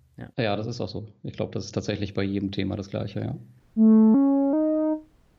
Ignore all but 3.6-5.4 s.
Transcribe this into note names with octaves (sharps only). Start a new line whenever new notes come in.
A3
C#4
D#4